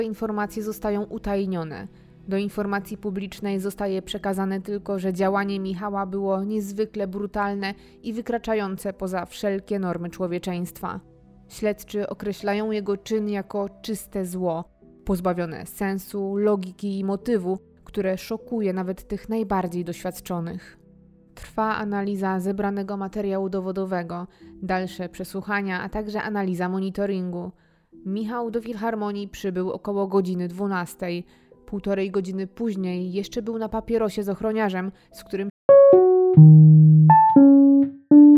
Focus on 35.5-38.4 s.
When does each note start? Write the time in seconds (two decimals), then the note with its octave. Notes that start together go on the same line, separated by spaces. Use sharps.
35.69 C#5
35.93 F#4
36.37 D#3
37.10 A5
37.36 C#4
38.11 D4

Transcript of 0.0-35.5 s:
informacje zostają utajnione. Do informacji publicznej zostaje przekazane tylko, że działanie Michała było niezwykle brutalne i wykraczające poza wszelkie normy człowieczeństwa. Śledczy określają jego czyn jako czyste zło, pozbawione sensu, logiki i motywu, które szokuje nawet tych najbardziej doświadczonych. Trwa analiza zebranego materiału dowodowego, dalsze przesłuchania, a także analiza monitoringu. Michał do filharmonii przybył około godziny 12. Półtorej godziny później jeszcze był na papierosie z ochroniarzem, z którym